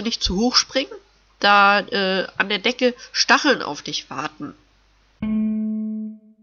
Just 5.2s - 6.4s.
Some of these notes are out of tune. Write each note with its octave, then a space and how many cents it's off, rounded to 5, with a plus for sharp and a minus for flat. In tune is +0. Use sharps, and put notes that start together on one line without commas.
A3 -30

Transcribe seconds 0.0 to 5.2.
du nicht zu hoch springen, da äh, an der Decke Stacheln auf dich warten.